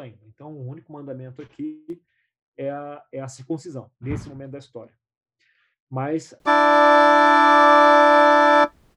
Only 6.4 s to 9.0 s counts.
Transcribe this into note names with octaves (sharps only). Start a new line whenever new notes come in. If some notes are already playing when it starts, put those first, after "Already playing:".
D4 E4 D5 D6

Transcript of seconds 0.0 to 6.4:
ainda. Então, o único mandamento aqui é a, é a circuncisão, nesse momento da história. Mas